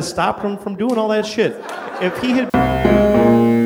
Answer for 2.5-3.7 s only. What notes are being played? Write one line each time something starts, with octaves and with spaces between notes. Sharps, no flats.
C2
G#3
A#2